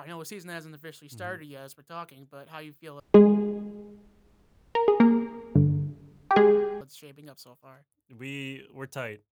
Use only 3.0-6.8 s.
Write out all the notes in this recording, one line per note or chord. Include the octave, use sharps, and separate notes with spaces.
G#3 G#4
A#4
G#4
A#3 A#4
G2 D3
G4
G#3 G#4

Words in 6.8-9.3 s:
it's shaping up so far? we we're tight.